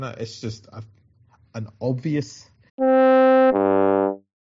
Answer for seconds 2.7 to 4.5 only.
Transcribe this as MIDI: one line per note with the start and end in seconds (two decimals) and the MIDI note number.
2.81 3.50 60
3.53 4.09 43